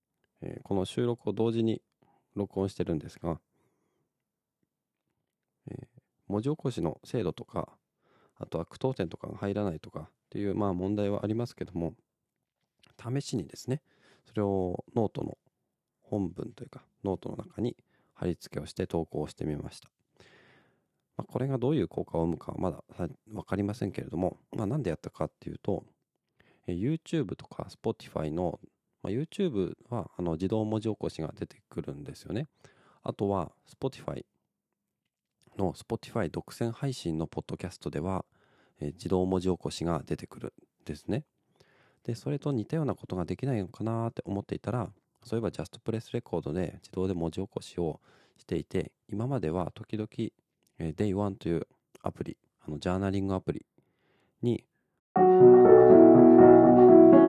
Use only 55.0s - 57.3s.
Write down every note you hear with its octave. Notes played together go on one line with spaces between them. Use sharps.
F#3 F#4
B2
F#4
B1 A4
F#4
B1 E4
B2 E4
B1 F#4
B2 F#4
F#4
F#3 E4
F#3 C#4